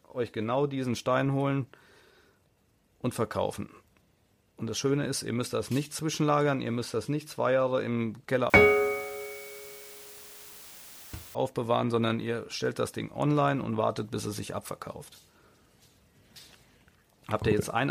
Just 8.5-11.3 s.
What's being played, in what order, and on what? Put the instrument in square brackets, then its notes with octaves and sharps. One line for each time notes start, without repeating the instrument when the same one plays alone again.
[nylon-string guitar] G#4 C#5 F#5 [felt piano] C#7